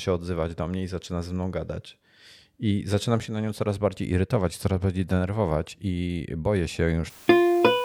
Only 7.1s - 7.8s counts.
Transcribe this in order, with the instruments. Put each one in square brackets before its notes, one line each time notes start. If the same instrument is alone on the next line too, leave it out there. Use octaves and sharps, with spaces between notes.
[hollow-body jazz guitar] F4
B4